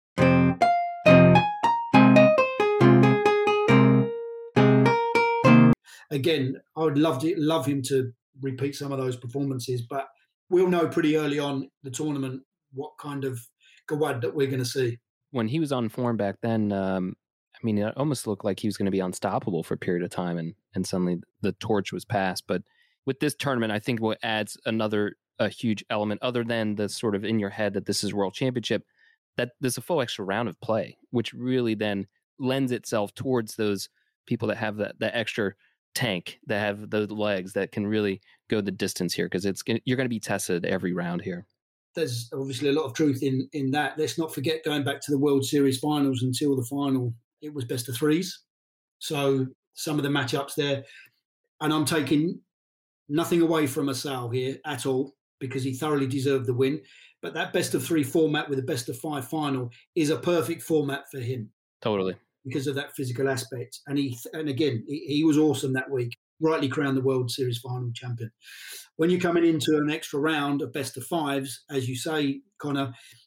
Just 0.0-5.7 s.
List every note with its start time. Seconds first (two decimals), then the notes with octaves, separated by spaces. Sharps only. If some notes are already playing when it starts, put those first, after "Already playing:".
0.18 F2 C3 C4
0.62 F5
1.06 F2 C3 F3 C4 D#5
1.35 G#5
1.64 A#5
1.94 C3 G#3 C4 G#5
2.16 D#5
2.38 C5
2.60 G#4
2.80 C3 G#3 C4 F4
3.03 G#4
3.26 G#4
3.47 G#4
3.68 C3 G#3 C4 A#4
4.56 C3 G#3 C4 G#4
4.86 A#4
5.15 A#4
5.44 C3 D#3 A#3 C5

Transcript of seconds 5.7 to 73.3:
again, I would love to love him to repeat some of those performances, but we'll know pretty early on the tournament what kind of Gawad that we're going to see. When he was on form back then, um, I mean, it almost looked like he was going to be unstoppable for a period of time, and and suddenly the torch was passed. But with this tournament, I think what adds another a huge element, other than the sort of in your head that this is World Championship, that there's a full extra round of play, which really then lends itself towards those people that have that that extra tank that have the legs that can really go the distance here because it's you're going to be tested every round here there's obviously a lot of truth in in that. Let's not forget going back to the World Series finals until the final, it was best of threes. So some of the matchups there, and I'm taking nothing away from Asal here at all because he thoroughly deserved the win. But that best of three format with a best of five final is a perfect format for him. Totally. Because of that physical aspect. And he and again, he, he was awesome that week rightly crowned the World Series final champion. When you're coming into an extra round of best of fives, as you say, Connor,